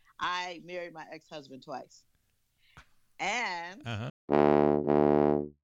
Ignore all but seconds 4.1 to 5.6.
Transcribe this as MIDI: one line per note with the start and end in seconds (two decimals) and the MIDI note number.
4.30 4.80 38
4.85 5.44 38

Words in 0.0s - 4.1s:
I married my ex husband twice. And uh-huh.